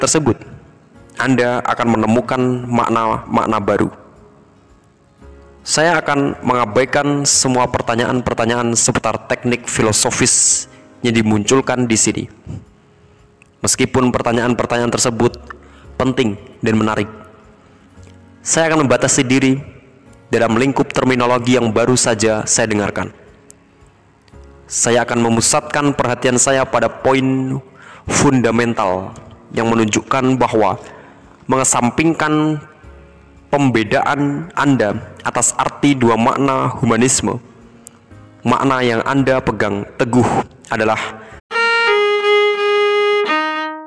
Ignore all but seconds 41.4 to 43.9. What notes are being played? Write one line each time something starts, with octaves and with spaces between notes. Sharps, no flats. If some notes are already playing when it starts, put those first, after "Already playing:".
A#4
G#4
G#4
G#4
D#4